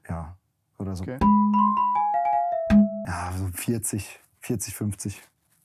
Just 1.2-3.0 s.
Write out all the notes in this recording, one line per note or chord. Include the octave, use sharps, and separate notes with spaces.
G#3 B5
B5
C6
B5
G#5
F5
G#5
F5
E5
G#3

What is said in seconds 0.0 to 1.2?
Ja, oder so. Okay.